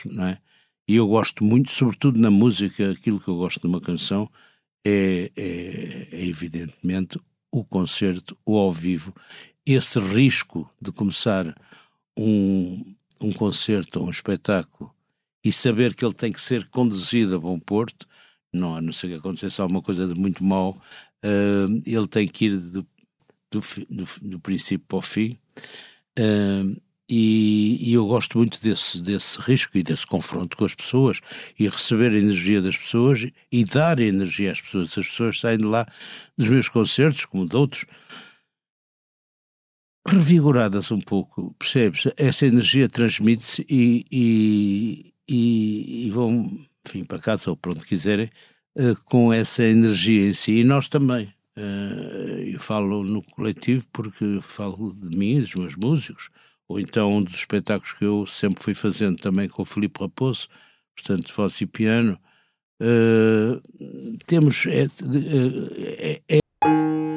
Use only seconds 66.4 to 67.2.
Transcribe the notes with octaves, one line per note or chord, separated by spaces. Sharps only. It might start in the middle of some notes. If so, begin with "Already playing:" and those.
G#5
D#3